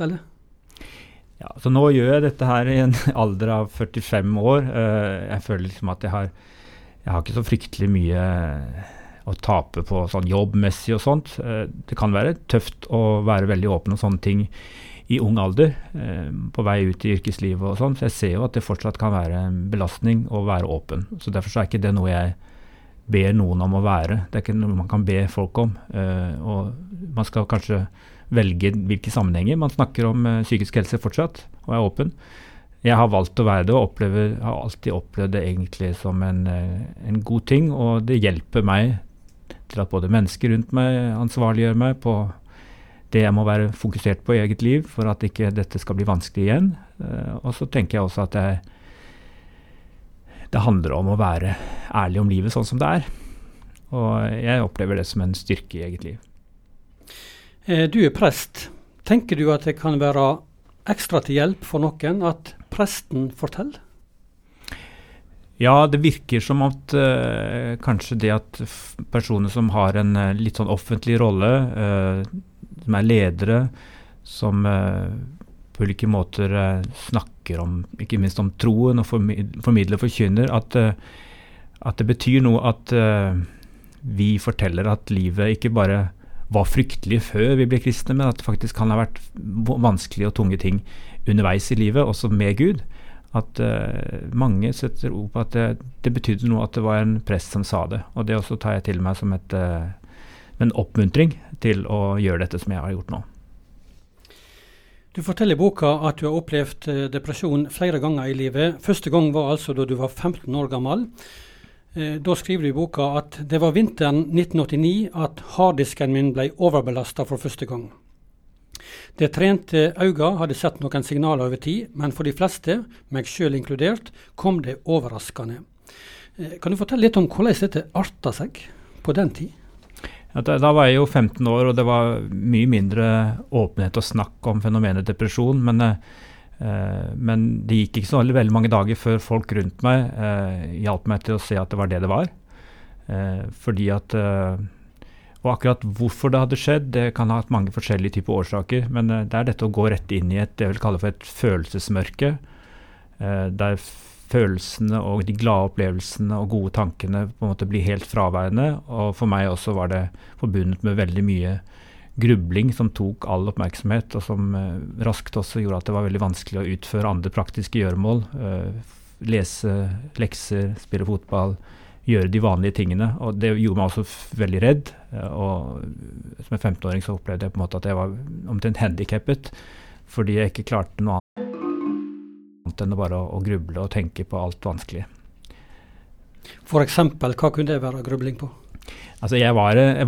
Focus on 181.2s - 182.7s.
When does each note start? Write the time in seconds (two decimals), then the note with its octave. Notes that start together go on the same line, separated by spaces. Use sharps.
181.37 G#3 B3 B4
181.54 E4
181.61 D4 F4
181.70 E4
181.81 D4
181.86 G#3 E4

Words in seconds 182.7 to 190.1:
annet enn å bare å, å gruble og tenke på alt vanskelig. F.eks. hva kunne det være grubling på? Altså jeg var, jeg